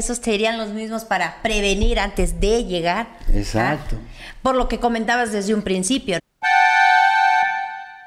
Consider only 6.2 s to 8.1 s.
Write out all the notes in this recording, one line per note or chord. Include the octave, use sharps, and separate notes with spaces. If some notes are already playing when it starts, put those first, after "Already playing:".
F#5 G5 A5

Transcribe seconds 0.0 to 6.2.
esos serían los mismos para prevenir antes de llegar. Exacto. Ah, por lo que comentabas desde un principio,